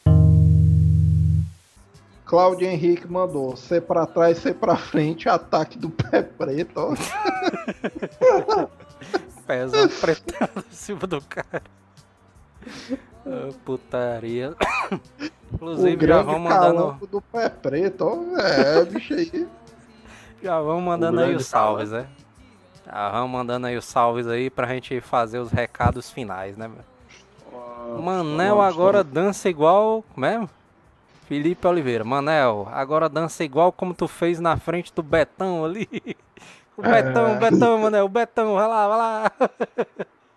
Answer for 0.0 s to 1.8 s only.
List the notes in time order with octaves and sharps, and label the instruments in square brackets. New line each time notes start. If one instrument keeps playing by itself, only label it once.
[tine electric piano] F2 A2 D#3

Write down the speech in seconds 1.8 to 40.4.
Cláudio Henrique mandou. Ser pra trás, ser pra frente, ataque do pé preto. ó. Pesa pretado em cima do cara. Ah, putaria. O Inclusive, já grande vão mandando, do pé preto. ó. É, bicho aí. já vão mandando O aí os salves, né? Já vão mandando aí os salves aí pra gente fazer os recados finais, né? Manel agora dança igual. Como é? Felipe Oliveira. Manel, agora dança igual como tu fez na frente do Betão ali. O Betão, o Betão, Manel, o Betão, vai lá, vai lá.